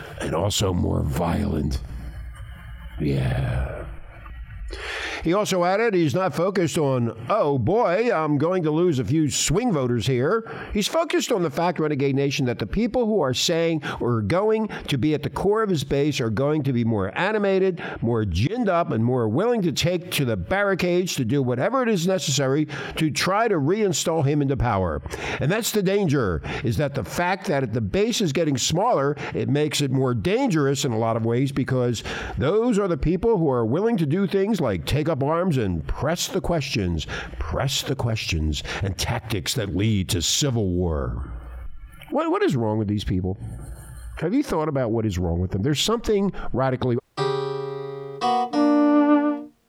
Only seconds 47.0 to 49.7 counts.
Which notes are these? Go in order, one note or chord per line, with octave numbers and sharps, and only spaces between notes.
C#3 G4
A#3 B3 F#4
A#3 D4